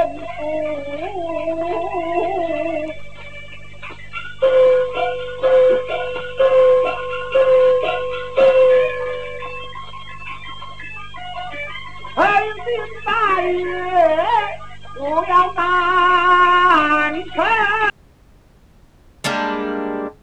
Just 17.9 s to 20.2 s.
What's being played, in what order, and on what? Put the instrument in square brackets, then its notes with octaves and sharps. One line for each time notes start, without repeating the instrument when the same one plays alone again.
[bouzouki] G3 G#3 A#3 D4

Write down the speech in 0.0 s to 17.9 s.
福。黑心拜月，我要单身